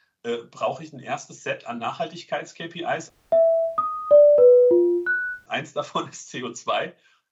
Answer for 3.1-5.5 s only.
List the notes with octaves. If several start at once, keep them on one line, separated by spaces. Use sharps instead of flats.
E5
D#6
D5
B4
F4
F#6